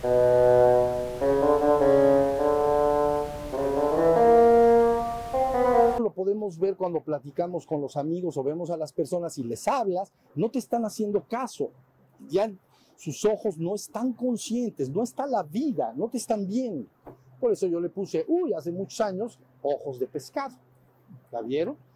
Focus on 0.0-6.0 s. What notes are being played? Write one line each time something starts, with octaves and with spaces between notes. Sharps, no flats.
B2
C#3
D3
D3
C#3
D3
C3
C#3
D3
D#3
E3
A#3
C4
B3
B3
A#3